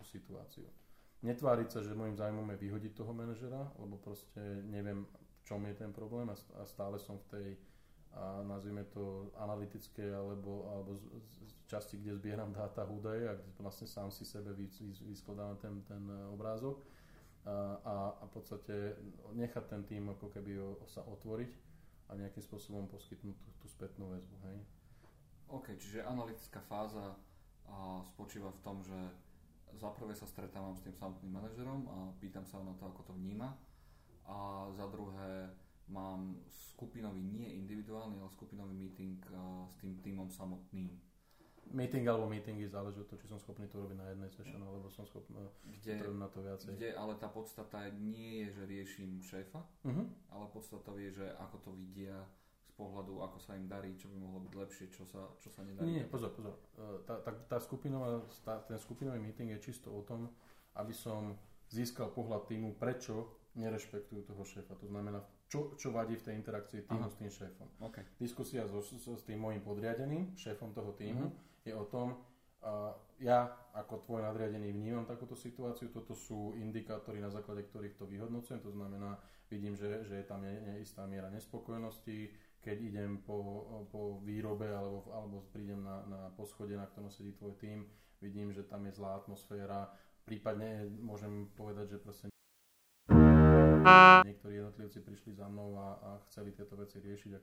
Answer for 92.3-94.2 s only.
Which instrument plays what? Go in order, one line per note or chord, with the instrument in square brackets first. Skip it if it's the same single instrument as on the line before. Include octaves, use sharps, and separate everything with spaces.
[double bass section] D#2
[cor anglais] F#3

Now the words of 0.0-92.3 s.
situáciu. Netváriť sa, že môjim záujmom je vyhodiť toho manažera, lebo proste neviem, čom je ten problém a stále som v tej a nazvime to analytické alebo, alebo z, z časti, kde zbieram dáta, údaje a kde vlastne sám si sebe vyskladávam ten, ten e, obrázok a, a, a v podstate nechať ten tým ako keby o, o sa otvoriť a nejakým spôsobom poskytnúť tú, tú spätnú väzbu. Hej? OK, čiže analytická fáza a, spočíva v tom, že za prvé sa stretávam s tým samotným manažerom a pýtam sa na to, ako to vníma a za druhé mám skupinový, nie individuálny, ale skupinový meeting uh, s tým týmom samotným. Meeting alebo meetingy záleží od toho, či som schopný to robiť na jednej session, alebo som schopný kde, na to viacej. Kde, ale tá podstata nie je, že riešim šéfa, uh-huh. ale podstata je, že ako to vidia z pohľadu, ako sa im darí, čo by mohlo byť lepšie, čo sa, čo sa nedarí. Nie, nie, pozor, pozor. E, tá, tá, tá skupinová, tá, ten skupinový meeting je čisto o tom, aby som získal pohľad týmu, prečo nerešpektujú toho šéfa. To znamená, čo, čo vadí v tej interakcii týmu Aha. s tým šéfom. Okay. Diskusia so, so, s tým môjim podriadeným, šéfom toho týmu, uh-huh. je o tom, uh, ja ako tvoj nadriadený vnímam takúto situáciu, toto sú indikátory, na základe ktorých to vyhodnocujem, to znamená, vidím, že, že je tam neistá miera nespokojnosti, keď idem po, po výrobe alebo, alebo prídem na, na poschode, na ktorom sedí tvoj tým, vidím, že tam je zlá atmosféra, Prípadne môžem povedať, že proste